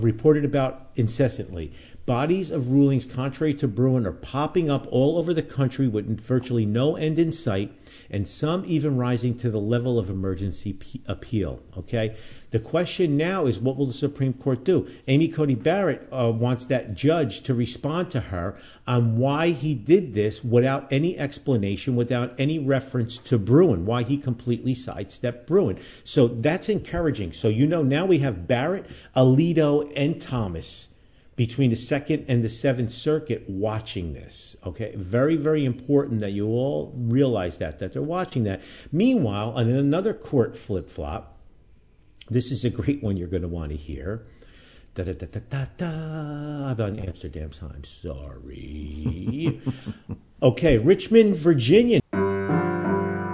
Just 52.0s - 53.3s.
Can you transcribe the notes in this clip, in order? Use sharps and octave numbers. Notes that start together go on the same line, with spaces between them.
G2
D3 F3
G2